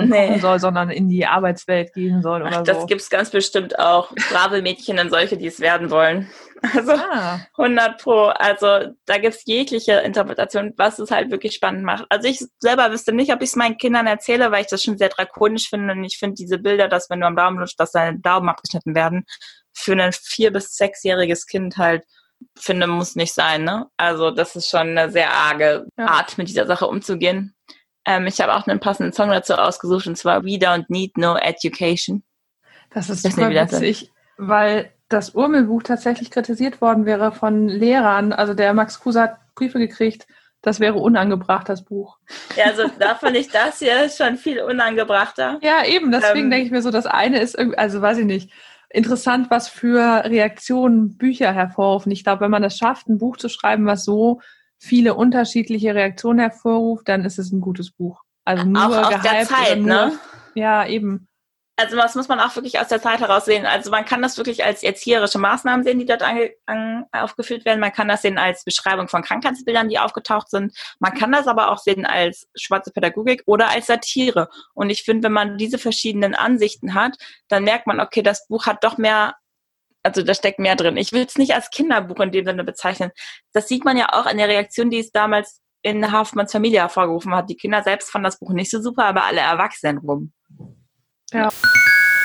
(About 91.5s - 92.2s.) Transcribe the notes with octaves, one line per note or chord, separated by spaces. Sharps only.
F#6
C#7
G#6